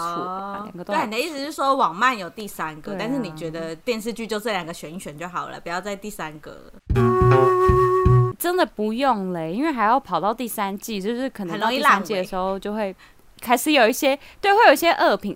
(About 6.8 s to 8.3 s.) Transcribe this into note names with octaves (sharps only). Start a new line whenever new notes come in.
B2
A#2 F#4 G4
B2
C3
C3
B2